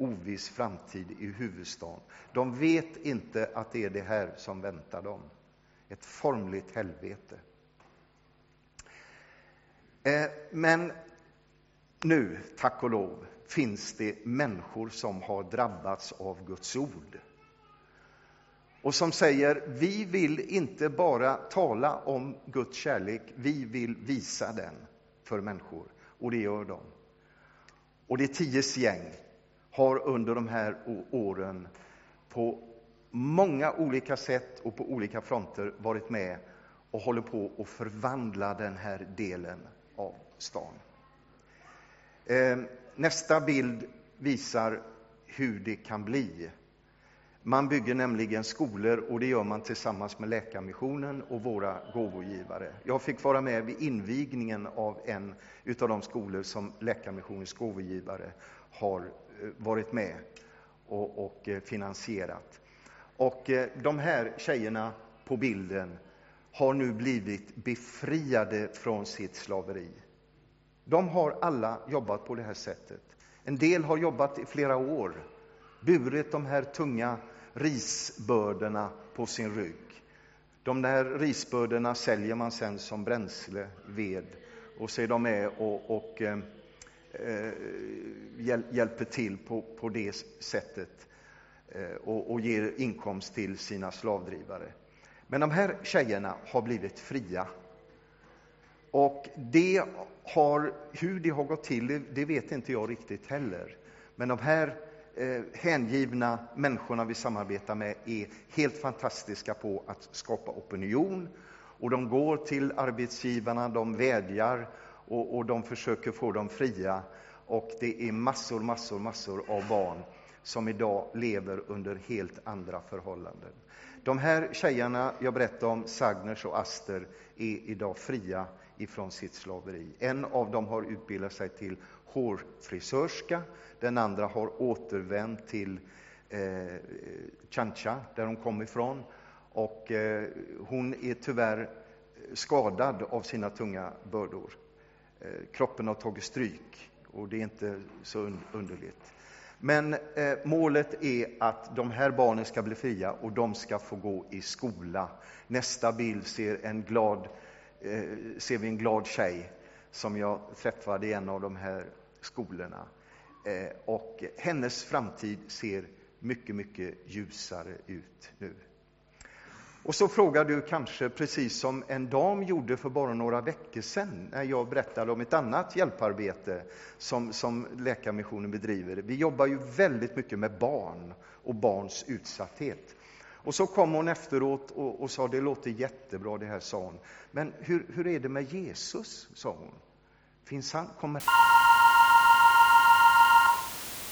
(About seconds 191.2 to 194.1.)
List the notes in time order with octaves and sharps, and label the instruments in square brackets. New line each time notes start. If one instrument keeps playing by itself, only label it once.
[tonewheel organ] A#5 C6 F6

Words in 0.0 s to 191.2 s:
oviss framtid i huvudstaden. De vet inte att det är det här som väntar dem. Ett formligt helvete. Eh, men nu, tack och lov, finns det människor som har drabbats av Guds ord och som säger vi vill inte bara tala om Guds kärlek, vi vill visa den för människor. Och det gör de. Och det tios gäng har under de här åren på många olika sätt och på olika fronter varit med och håller på att förvandla den här delen av stan. Ehm, Nästa bild visar hur det kan bli. Man bygger nämligen skolor och det gör man tillsammans med Läkarmissionen och våra gåvogivare. Jag fick vara med vid invigningen av en av de skolor som Läkarmissionens gåvogivare har eh, varit med och, och eh, finansierat. Och eh, de här tjejerna på bilden har nu blivit befriade från sitt slaveri. De har alla jobbat på det här sättet. En del har jobbat i flera år, burit de här tunga risbördorna på sin rygg. De där risbördorna säljer man sen som bränsle, ved, och så är de med och, och eh, eh hjälper till på, på det sättet eh, och, och ger inkomst till sina slavdrivare. Men de här tjejerna har blivit fria. Och det har, hur det har gått till, det vet inte jag riktigt heller. Men de här eh, hängivna människorna vi samarbetar med är helt fantastiska på att skapa opinion. Och de går till arbetsgivarna, de vädjar och, och de försöker få dem fria. Och det är massor, massor, massor av barn som idag lever under helt andra förhållanden. De här tjejerna jag berättade om, Sagners och Aster, är idag fria ifrån sitt slaveri. En av dem har utbildat sig till hårfrisörska, den andra har återvänt till eh, Chancha, där hon kom ifrån. Och eh, hon är tyvärr skadad av sina tunga bördor. Eh, kroppen har tagit stryk och det är inte så underligt. Men eh, målet är att de här barnen ska bli fria och de ska få gå i skola. Nästa bild ser, en glad, Eh, ser vi en glad tjej som jag träffade i en av de här skolorna. Eh, och hennes framtid ser mycket, mycket ljusare ut nu. Och så frågar du kanske, precis som en dam gjorde för bara några veckor sedan, när jag berättade om ett annat hjälparbete som, som Läkarmissionen bedriver. Vi jobbar ju väldigt mycket med barn och barns utsatthet. Och så kom hon efteråt och, och sa, det låter jättebra det här, sa hon. Men hur, hur är det med Jesus, sa hon. Finns han, kommer